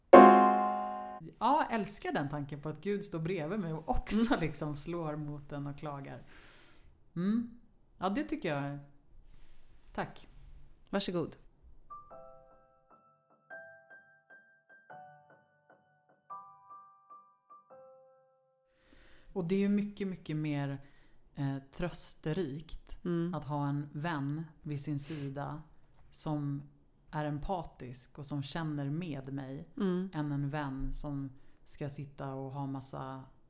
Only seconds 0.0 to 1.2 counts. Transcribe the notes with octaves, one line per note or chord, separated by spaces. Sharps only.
G#3 C4 F4 F#4 C#5